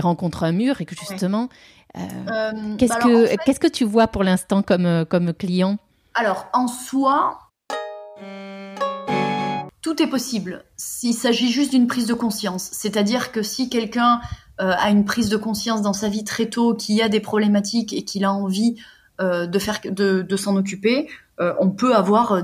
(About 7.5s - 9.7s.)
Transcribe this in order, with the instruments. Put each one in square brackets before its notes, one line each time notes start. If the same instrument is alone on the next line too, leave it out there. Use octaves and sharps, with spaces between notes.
[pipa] G#4 A#4 D#5
[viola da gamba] G3
[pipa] G#4 C#5
[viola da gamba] D3 F#3 F#4 [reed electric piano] G3 B3 A4 [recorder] G#5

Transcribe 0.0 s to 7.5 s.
rencontrent un mur et que justement, euh, euh, qu'est-ce bah que qu'est-ce que tu vois pour l'instant comme euh, comme client? Alors en soi,